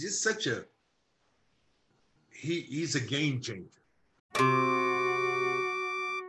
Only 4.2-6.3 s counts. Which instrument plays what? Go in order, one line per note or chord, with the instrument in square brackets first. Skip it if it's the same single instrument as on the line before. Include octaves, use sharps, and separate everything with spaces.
[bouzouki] A2 C3 [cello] F#4 [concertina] D6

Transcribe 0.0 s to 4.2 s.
He's such a he. He's a game changer